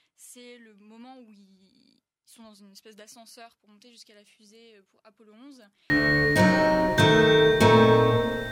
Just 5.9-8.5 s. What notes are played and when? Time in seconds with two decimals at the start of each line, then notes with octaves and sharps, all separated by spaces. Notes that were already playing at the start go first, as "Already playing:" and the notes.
Already playing: D2 D3 A3 A#6
6.36 C3 F#3 C4 D#4
6.98 C3 D#3 A3 G6
7.60 A#2 A3 C4 D#4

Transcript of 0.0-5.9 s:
c'est le moment où ils, ils sont dans une espèce d'ascenseur pour monter jusqu'à la fusée euh, pour Apollo 11.